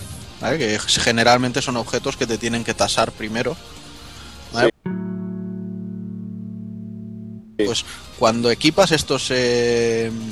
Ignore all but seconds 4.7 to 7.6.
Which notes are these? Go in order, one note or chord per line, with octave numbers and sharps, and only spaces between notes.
A2 F#3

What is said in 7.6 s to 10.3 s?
Sí. Pues cuando equipas estos eh,